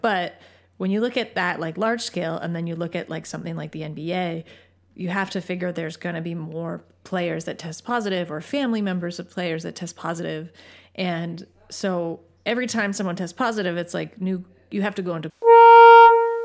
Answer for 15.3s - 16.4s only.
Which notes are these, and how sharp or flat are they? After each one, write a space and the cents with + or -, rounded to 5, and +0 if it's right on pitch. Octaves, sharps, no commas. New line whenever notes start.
A#4 -10